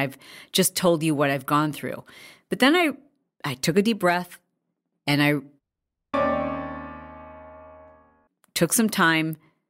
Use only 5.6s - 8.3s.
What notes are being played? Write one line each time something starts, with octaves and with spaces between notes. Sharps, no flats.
D#2 C4 C#4 C#5 D5 D6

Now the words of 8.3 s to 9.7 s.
took some time